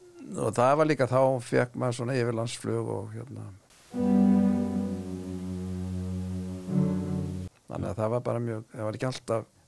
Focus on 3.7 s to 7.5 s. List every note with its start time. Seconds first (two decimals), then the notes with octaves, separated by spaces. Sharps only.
3.93 F#2 G3 B3
6.67 D3 F#3